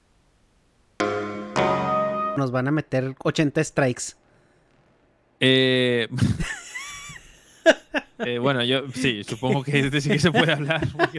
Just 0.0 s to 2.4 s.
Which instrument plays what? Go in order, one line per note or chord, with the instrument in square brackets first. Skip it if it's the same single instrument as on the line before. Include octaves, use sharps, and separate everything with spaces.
[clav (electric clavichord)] G#2 F4
[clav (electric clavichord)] C#2 F#2 F#3 [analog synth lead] D#5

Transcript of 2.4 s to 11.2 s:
nos van a meter 80 strikes. Eh, eh, bueno, yo sí, supongo que este sí que se puede hablar porque